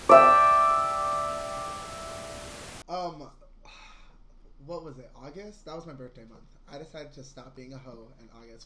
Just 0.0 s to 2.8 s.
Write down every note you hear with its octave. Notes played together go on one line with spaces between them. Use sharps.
D5 E5 G5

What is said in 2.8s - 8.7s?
Um. What was it? August? That was my birthday month. I decided to stop being a hoe in August.